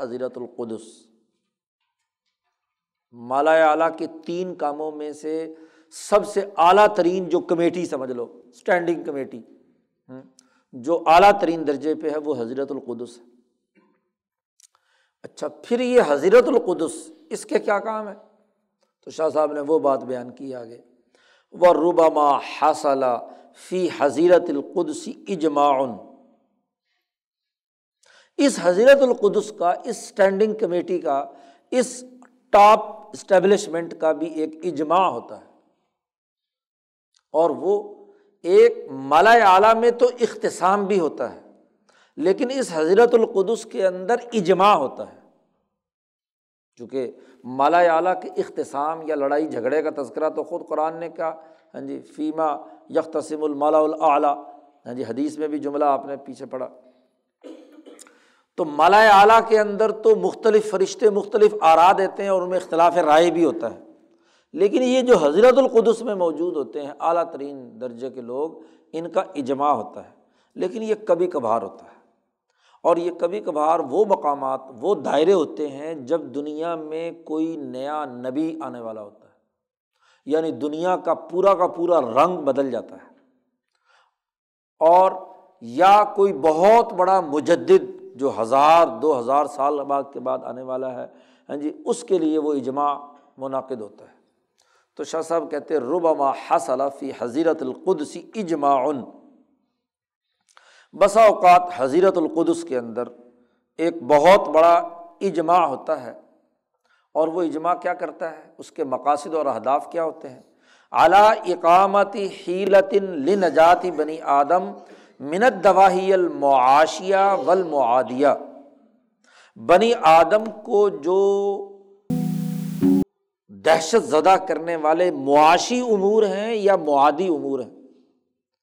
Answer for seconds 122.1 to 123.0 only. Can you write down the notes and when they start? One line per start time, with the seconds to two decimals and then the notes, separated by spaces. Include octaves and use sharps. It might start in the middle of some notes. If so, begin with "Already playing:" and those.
Already playing: E3 G3 B3
122.81 G3 C#4 F#4